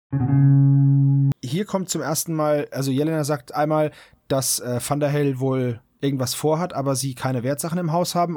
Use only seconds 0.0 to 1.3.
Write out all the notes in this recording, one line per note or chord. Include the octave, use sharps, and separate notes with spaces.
C#3
B2
C#3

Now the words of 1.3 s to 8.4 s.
Hier kommt zum ersten Mal, also Jelena sagt einmal, dass äh, Van der Hell wohl irgendwas vorhat, aber sie keine Wertsachen im Haus haben,